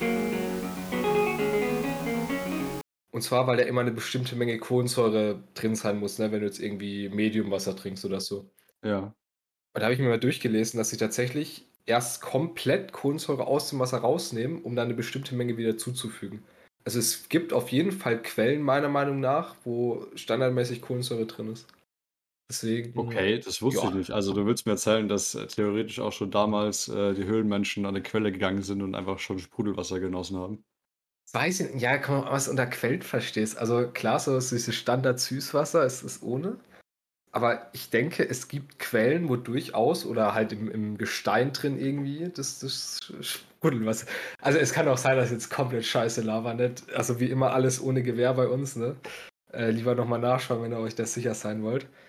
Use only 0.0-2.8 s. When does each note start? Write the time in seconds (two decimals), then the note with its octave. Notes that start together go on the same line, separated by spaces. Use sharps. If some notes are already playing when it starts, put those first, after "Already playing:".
0.01 F#3 A#3
0.16 G#2
0.32 F#3
0.48 F#2
0.63 F#2
0.77 F#2
0.92 F#3 B3
1.04 G#4
1.07 D#2
1.15 G#4
1.23 D#2 F#4
1.39 G#3 C#4
1.53 G#3
1.62 B3
1.68 D#2
1.83 E2 C#4
1.99 E2
2.06 A#3
2.14 E2
2.29 F#2 C#4
2.45 F#3
2.52 D#4
2.60 C#3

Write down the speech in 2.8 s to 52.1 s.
und zwar, weil da immer eine bestimmte Menge Kohlensäure drin sein muss, ne, wenn du jetzt irgendwie Mediumwasser trinkst oder so. Ja. Und da habe ich mir mal durchgelesen, dass sie tatsächlich erst komplett Kohlensäure aus dem Wasser rausnehmen, um dann eine bestimmte Menge wieder zuzufügen. Also es gibt auf jeden Fall Quellen, meiner Meinung nach, wo standardmäßig Kohlensäure drin ist. Deswegen. Okay, das wusste ja. ich nicht. Also du willst mir erzählen, dass äh, theoretisch auch schon damals äh, die Höhlenmenschen an eine Quelle gegangen sind und einfach schon Sprudelwasser genossen haben. Weiß ich nicht, ja, komm, was unter Quellen verstehst. Also klar, so ist dieses Standard-Süßwasser, ist es ohne. Aber ich denke, es gibt Quellen, wo durchaus oder halt im, im Gestein drin irgendwie das, das Sprudelwasser. Also es kann auch sein, dass jetzt komplett scheiße Lava nicht. Also wie immer alles ohne Gewehr bei uns, ne? Äh, lieber nochmal nachschauen, wenn ihr euch das sicher sein wollt.